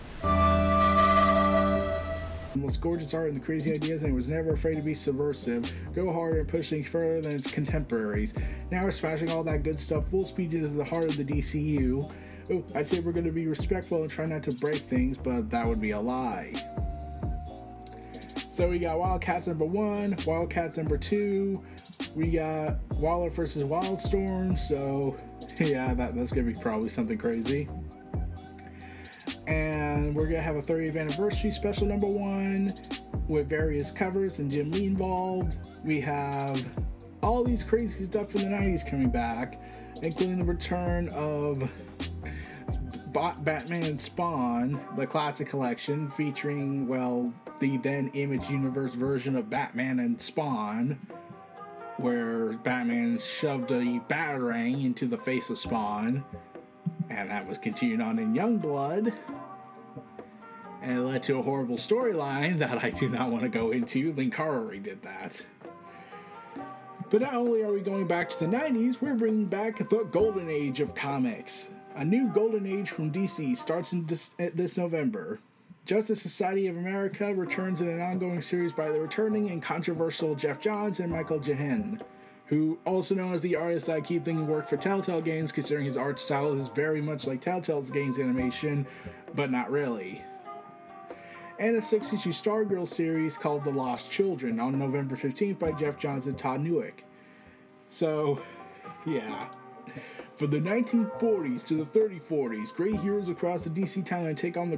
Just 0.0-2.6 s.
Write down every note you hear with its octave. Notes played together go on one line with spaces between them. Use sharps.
E2 G3 D4 E5 D6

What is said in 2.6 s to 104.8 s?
most gorgeous art, and the crazy ideas, and it was never afraid to be subversive, go harder, and push things further than its contemporaries. Now we're smashing all that good stuff full speed into the heart of the DCU. Ooh, I'd say we're going to be respectful and try not to break things, but that would be a lie. So we got Wildcats number one, Wildcats number two, we got Waller versus Wildstorm, so yeah, that, that's gonna be probably something crazy. And we're gonna have a 30th anniversary special number one with various covers and Jim Lee involved. We have all these crazy stuff from the 90s coming back, including the return of Batman and Spawn, the classic collection, featuring, well, the then Image Universe version of Batman and Spawn where Batman shoved a batarang into the face of Spawn, and that was continued on in Youngblood. And it led to a horrible storyline that I do not want to go into. Linkara did that. But not only are we going back to the 90s, we're bringing back the golden age of comics. A new golden age from DC starts in this, uh, this November. Justice Society of America returns in an ongoing series by the returning and controversial Geoff Johns and Michael Gehlen, who, also known as the artist I keep thinking worked for Telltale Games, considering his art style is very much like Telltale's Games animation, but not really. And a six issue Stargirl series called The Lost Children on November 15th by Geoff Johns and Todd Nauck. So, yeah. From the 1940s to the 3040s, great heroes across the DC timeline take on the